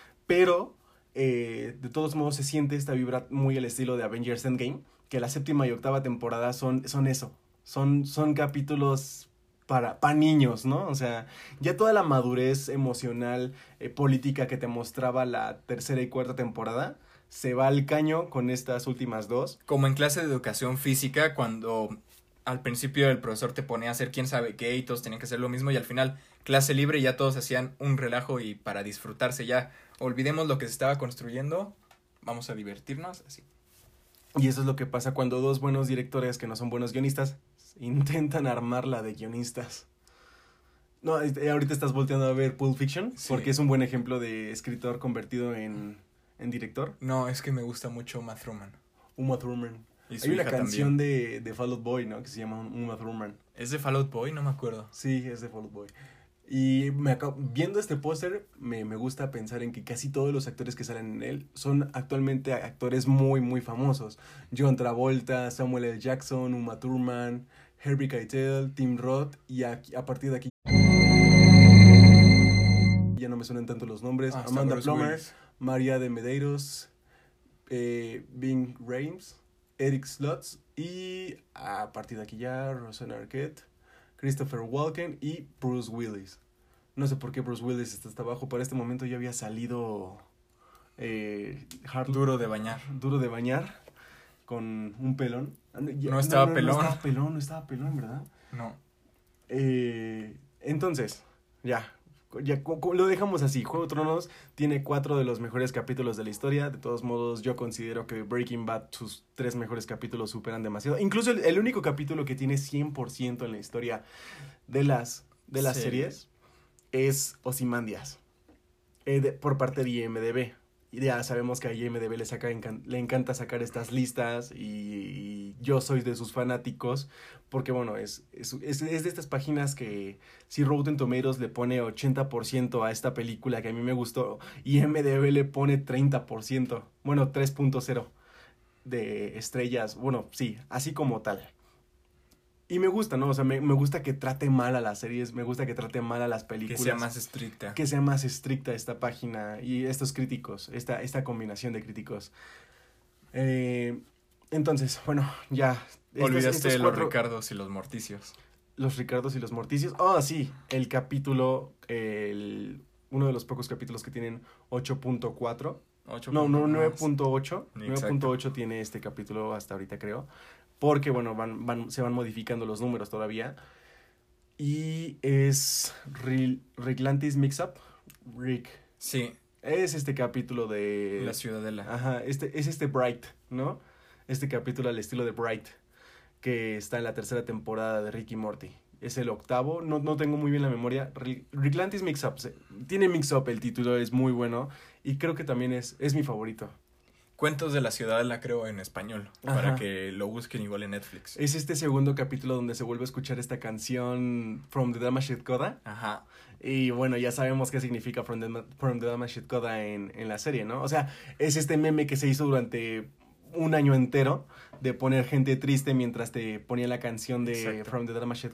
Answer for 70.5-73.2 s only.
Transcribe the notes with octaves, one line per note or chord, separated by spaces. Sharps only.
G#1 F#3 C7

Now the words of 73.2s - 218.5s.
ya no me suenan tanto los nombres. Hasta Amanda Plummer. María de Medeiros, eh, Bing Rames, Eric Slutz, y a partir de aquí ya Rosanna Arquette, Christopher Walken y Bruce Willis. No sé por qué Bruce Willis está hasta abajo. Para este momento ya había salido eh, Hard- Duro de bañar. duro de bañar con un pelón. Ah, ya- No estaba pelón. No estaba pelón, no estaba pelón, ¿verdad? No. Eh, entonces, ya, ya lo dejamos así. Juego de Tronos tiene cuatro de los mejores capítulos de la historia. De todos modos, yo considero que Breaking Bad, sus tres mejores capítulos superan demasiado. Incluso el, el único capítulo que tiene 100% en la historia de las, de las Series. series es Ozymandias. eh, por parte de IMDB. Ya sabemos que a IMDB le, saca, le encanta sacar estas listas y, yo soy de sus fanáticos porque bueno, es, es, es- es de estas páginas que si Rotten Tomatoes le pone 80% a esta película que a mí me gustó y IMDB le pone 30%, bueno, 3.0 de estrellas, bueno, sí, así como tal. Y me gusta, ¿no? O sea, me, me gusta que trate mal a las series, me gusta que trate mal a las Que películas sea más estricta. que sea más estricta esta página y estos críticos, esta, esta combinación de críticos. Eh, entonces, bueno, ya. Olvidaste estos de los Ricardos y los Morticios. Los Ricardos y los Morticios. Oh, sí, el capítulo, el, uno de los pocos capítulos que tienen 8.4. Ocho No, no, puntos más. 9.8. Exacto. 9.8 tiene este capítulo hasta ahorita, creo. Porque, bueno, van, van, se van modificando los números todavía. Y es Ril- Ricklantis Mix Up. Rick. Sí, Es este capítulo de... La Ciudadela. Ajá, este, es este Bright, ¿no? Este capítulo al estilo de Bright, que está en la tercera temporada de Ricky Morty. Es el octavo, no, no tengo muy bien la memoria. Ri- Ricklantis Mix Up, se- tiene Mix Up el título, es muy bueno. Y creo que también es, es mi favorito. Cuentos de la ciudad la creo en español, para que lo busquen igual en Netflix. Es este segundo capítulo donde se vuelve a escuchar esta canción From the Dama Shit Coda. Ajá. Y bueno, ya sabemos qué significa From the, From the Dama en, en la serie, ¿no? O sea, es este meme que se hizo durante un año entero de poner gente triste mientras te ponía la canción de Exacto. From the Dama Shit